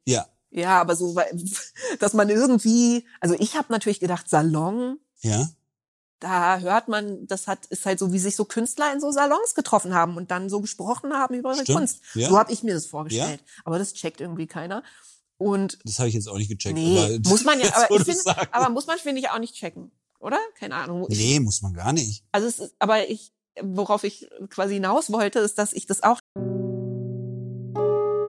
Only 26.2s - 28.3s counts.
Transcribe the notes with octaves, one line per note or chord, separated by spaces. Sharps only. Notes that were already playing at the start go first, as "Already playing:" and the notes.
B2 G3
G#4 D5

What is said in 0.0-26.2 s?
Ja, Ja, aber so, weil- dass man irgendwie, also ich habe natürlich gedacht, Salon, ja. da hört man, das hat ist halt so, wie sich so Künstler in so Salons getroffen haben und dann so gesprochen haben über ihre Stimmt, Kunst. ja. So habe ich mir das vorgestellt. Aber das checkt irgendwie keiner. Und Das habe ich jetzt auch nicht gecheckt. nee, aber muss man ja, jetzt, aber, ich finde, aber muss man finde ich auch nicht checken, oder? Keine Ahnung. Ich, Nee, muss man gar nicht. Also es ist, aber ich, worauf ich quasi hinaus wollte, ist, dass ich das auch